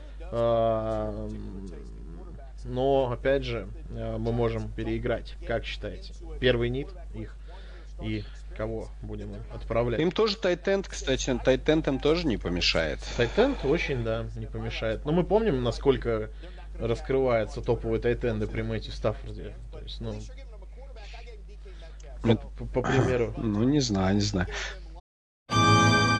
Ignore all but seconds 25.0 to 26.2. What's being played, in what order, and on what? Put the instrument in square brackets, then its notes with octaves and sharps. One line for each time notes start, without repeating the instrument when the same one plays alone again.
[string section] A1 E2 G#2 G#4 D6 G6